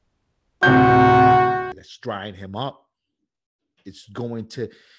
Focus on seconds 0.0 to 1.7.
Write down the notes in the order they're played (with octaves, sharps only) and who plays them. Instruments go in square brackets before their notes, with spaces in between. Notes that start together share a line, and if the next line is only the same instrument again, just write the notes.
[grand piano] D1 C3 G6 [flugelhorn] F#4